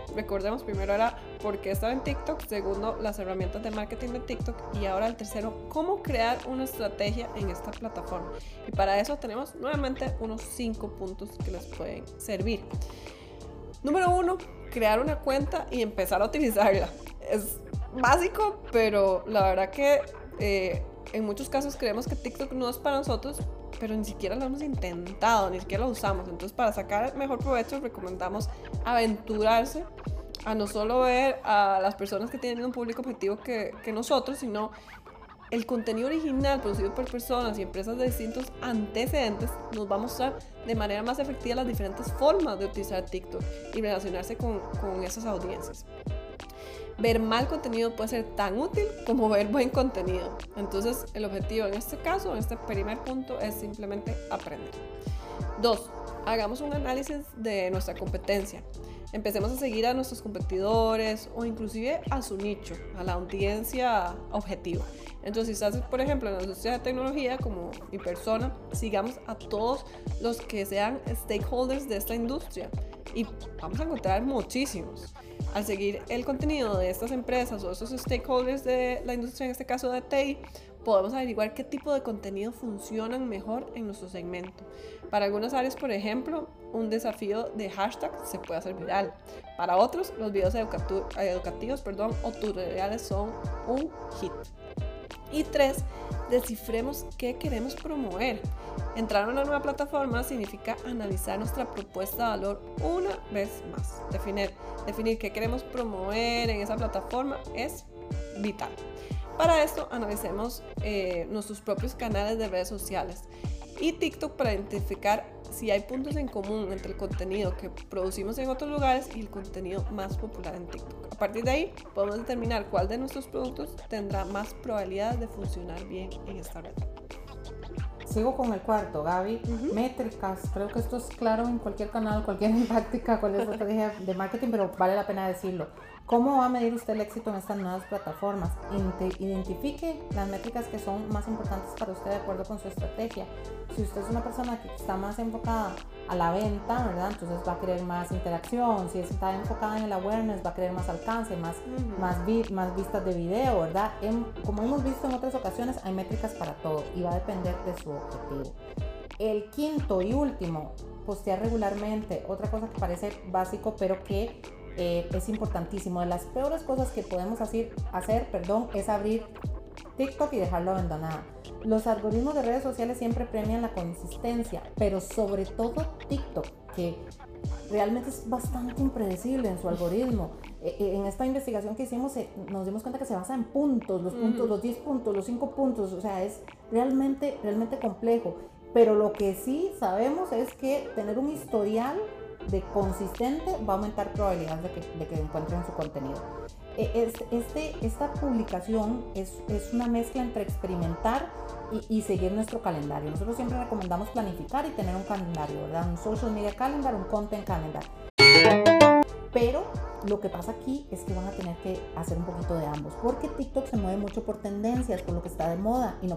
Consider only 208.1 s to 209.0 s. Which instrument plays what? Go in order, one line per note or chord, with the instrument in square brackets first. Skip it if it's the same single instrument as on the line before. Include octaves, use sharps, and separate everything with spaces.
[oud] C#3 [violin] C#7
[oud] E3
A3
G#3
E4
D4